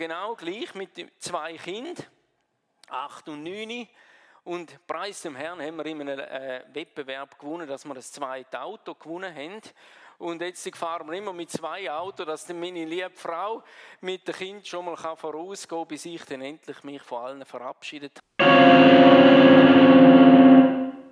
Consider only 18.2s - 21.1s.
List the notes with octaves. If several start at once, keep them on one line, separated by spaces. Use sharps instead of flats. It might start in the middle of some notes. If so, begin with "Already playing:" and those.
C4 C#4 F4 F#4 C#5